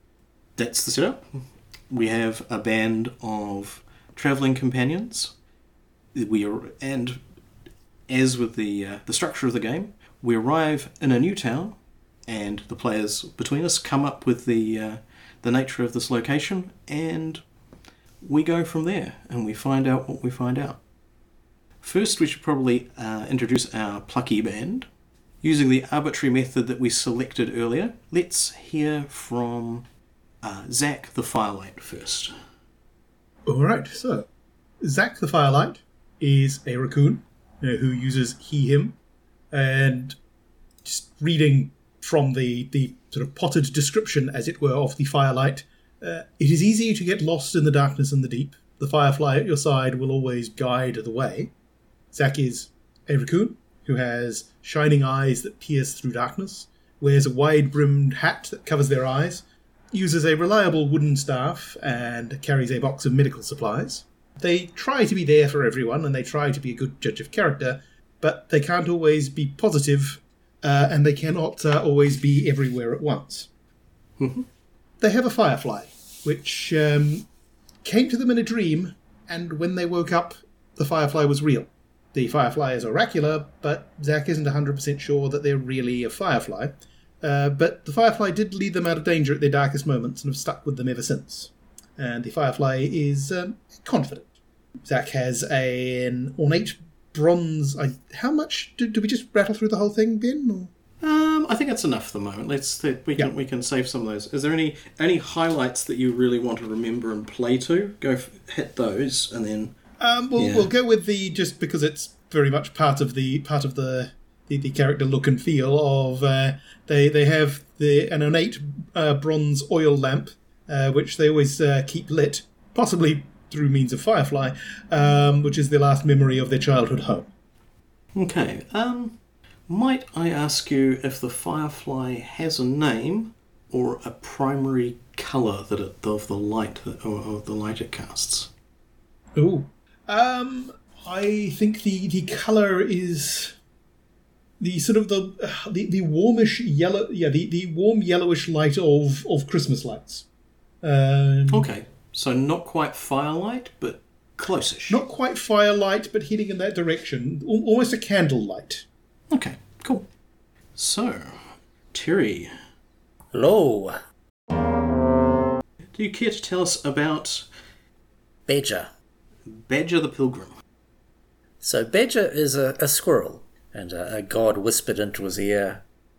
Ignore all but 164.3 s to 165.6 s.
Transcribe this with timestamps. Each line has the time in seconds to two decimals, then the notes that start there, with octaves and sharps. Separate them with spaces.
164.50 E2 C#3 G3 A#3
164.87 A2 C3